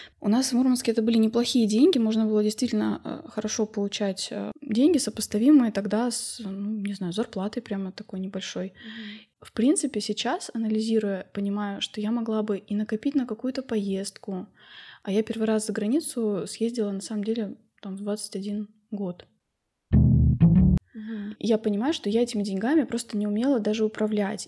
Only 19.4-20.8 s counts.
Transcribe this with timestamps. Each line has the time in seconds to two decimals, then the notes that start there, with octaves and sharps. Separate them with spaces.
19.93 D1 D#2 B2 G#3
20.40 A1 E3 F3
20.55 G#1 D2 F#3